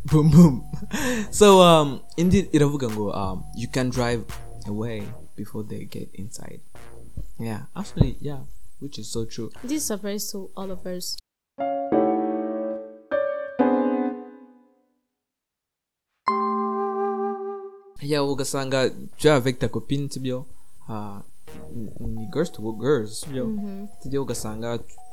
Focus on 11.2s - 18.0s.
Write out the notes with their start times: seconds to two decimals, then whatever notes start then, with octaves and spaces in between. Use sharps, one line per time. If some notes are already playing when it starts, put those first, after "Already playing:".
11.58 C#4 F5
11.92 A3 D#4 E4 G4 C#5 F#5
13.11 C#5 D5 G6
13.59 B3 C4 D4 G#4 C5
16.28 A3 G4 C6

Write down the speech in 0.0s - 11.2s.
Boom boom. So um indeed iravuga ngo um you can drive away before they get inside. Yeah, actually yeah, which is so true. This applies to all of us.